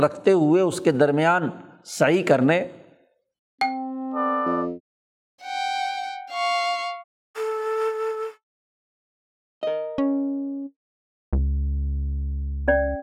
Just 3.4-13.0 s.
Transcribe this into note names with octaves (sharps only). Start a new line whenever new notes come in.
C4 G5
B3 A4 D5
F2
F#5 G5
F5 C#6
A4
A#4 D#5
C#4
C#2
C#4 D5 G5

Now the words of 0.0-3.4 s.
رکھتے ہوئے اس کے درمیان صحیح کرنے۔